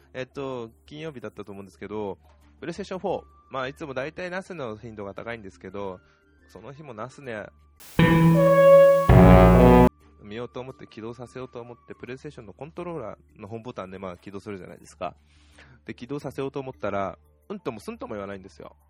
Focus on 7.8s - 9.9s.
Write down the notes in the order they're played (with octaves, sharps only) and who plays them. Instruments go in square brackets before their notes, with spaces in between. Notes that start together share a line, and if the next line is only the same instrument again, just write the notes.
[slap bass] E3
[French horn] C#5
[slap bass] A#1 [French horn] F#2
[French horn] B2